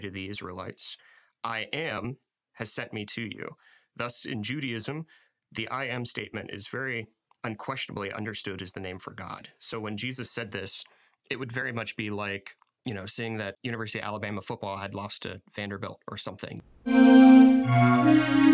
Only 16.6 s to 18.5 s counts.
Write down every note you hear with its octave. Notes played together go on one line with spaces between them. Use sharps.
A#3 C4 G5
B2 F5 C#6
C#4 D#4